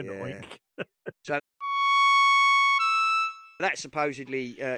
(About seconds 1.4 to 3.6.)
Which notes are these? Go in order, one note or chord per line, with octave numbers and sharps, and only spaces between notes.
C#6
E6